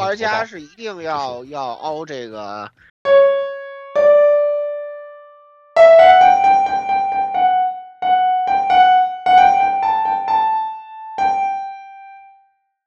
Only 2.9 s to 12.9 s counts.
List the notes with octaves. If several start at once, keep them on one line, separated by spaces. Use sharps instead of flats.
C#5
D5
E5
F#5
G5
G5
G5
G5
G5
F#5
F#5
G5
F#5
F#5
G5
G5
A5
G5
A5
G5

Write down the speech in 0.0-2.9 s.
玩家是一定要要凹这个。